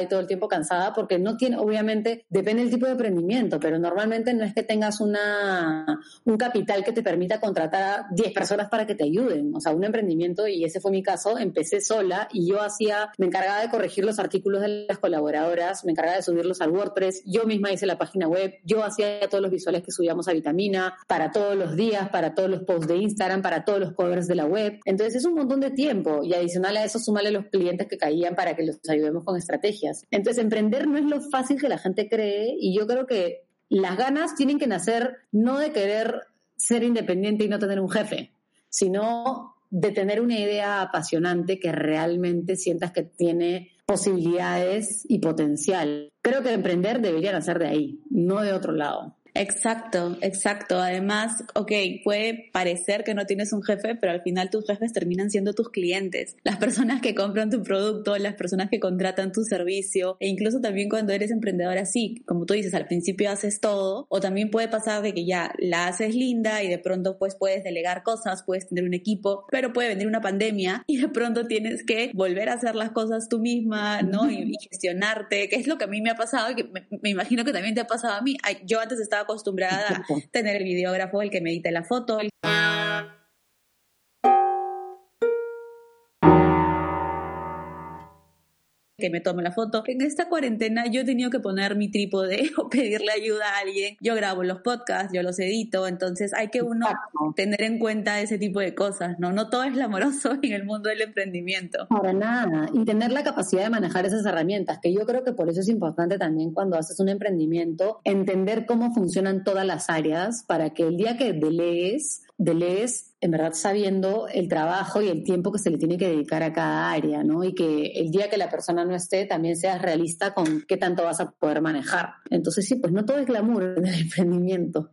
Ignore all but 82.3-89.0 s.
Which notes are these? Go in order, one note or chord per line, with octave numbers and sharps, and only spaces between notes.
E3 G#3
F#4 G#4 C5 G5
A#4
E2 D#3 F#3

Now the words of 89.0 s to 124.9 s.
que me tome la foto. En esta cuarentena yo he tenido que poner mi trípode o pedirle ayuda a alguien. Yo grabo los podcasts, yo los edito, entonces hay que uno tener en cuenta ese tipo de cosas, ¿no? No todo es glamoroso en el mundo del emprendimiento. Para nada. Y tener la capacidad de manejar esas herramientas, que yo creo que por eso es importante también cuando haces un emprendimiento, entender cómo funcionan todas las áreas para que el día que delegues, delegues en verdad sabiendo el trabajo y el tiempo que se le tiene que dedicar a cada área, ¿no? Y que el día que la persona no esté, también seas realista con qué tanto vas a poder manejar. Entonces sí, pues no todo es glamour en el emprendimiento.